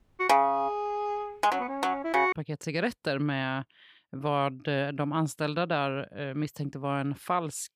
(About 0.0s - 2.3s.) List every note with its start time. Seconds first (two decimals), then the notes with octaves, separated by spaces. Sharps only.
0.19 F#4
0.29 C#3 G#4
1.43 G#3
1.52 F#3 C#4
1.60 B3
1.68 C#4
1.83 F#3
2.04 E4
2.14 C#3 F#4